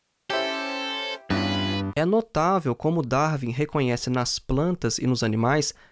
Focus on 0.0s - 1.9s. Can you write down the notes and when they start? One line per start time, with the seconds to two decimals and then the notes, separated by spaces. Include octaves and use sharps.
0.30 C#4 E4 G4 A4 C5
1.30 E2 G2 C#4 E4 F4 B4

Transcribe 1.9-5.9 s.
É notável como Darwin reconhece nas plantas e nos animais